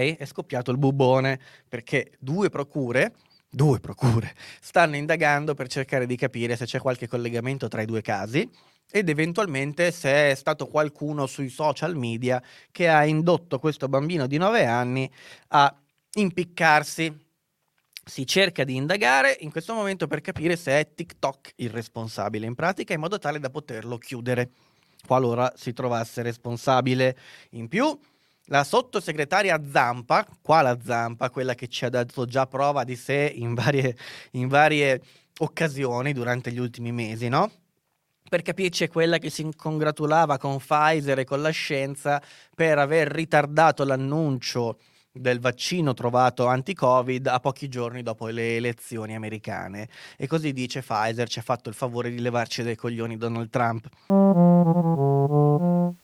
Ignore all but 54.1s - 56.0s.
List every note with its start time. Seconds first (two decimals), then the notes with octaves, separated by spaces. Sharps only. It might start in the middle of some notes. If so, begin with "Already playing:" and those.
Already playing: G3
54.34 F3
54.65 E3
54.74 F3
54.82 E3
54.96 C#3
55.27 D3
55.58 F3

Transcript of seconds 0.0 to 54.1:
È scoppiato il bubbone perché due procure, due procure, stanno indagando per cercare di capire se c'è qualche collegamento tra i due casi ed eventualmente se è stato qualcuno sui social media che ha indotto questo bambino di 9 anni a impiccarsi. Si cerca di indagare in questo momento per capire se è TikTok il responsabile in pratica in modo tale da poterlo chiudere qualora si trovasse responsabile. In più, la sottosegretaria Zampa, qua la Zampa, quella che ci ha dato già prova di sé in varie, in varie occasioni durante gli ultimi mesi, no? Per capirci è quella che si congratulava con Pfizer e con la scienza per aver ritardato l'annuncio del vaccino trovato anti-Covid a pochi giorni dopo le elezioni americane. E così dice Pfizer ci ha fatto il favore di levarci dai coglioni Donald Trump,